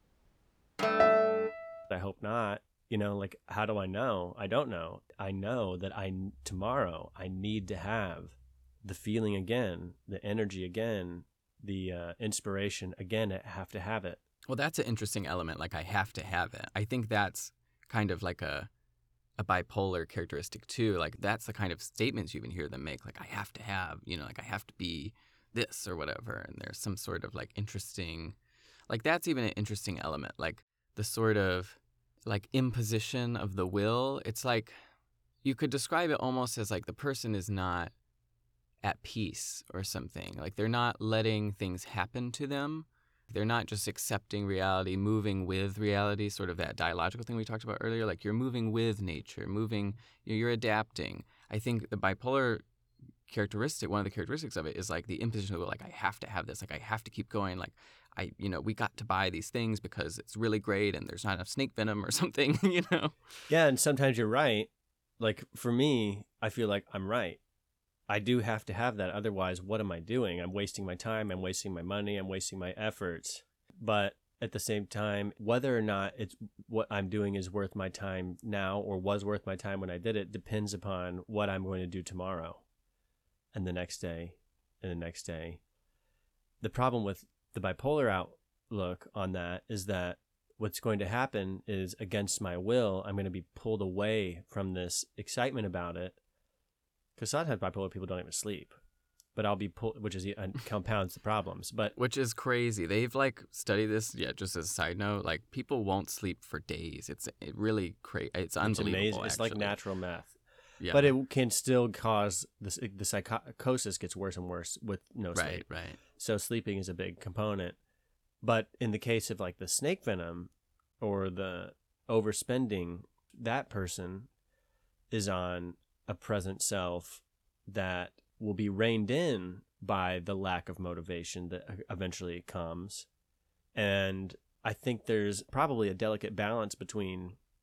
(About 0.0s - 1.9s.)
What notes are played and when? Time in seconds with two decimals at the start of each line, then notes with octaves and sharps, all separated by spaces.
0.79 G2 A3
1.00 E5